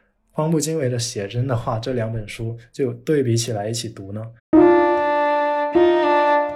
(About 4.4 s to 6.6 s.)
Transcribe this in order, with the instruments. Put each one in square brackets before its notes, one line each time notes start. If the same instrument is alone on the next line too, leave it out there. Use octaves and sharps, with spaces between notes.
[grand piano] D#4
[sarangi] D4 [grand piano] F4
[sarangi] D#4 [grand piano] F4
[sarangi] D4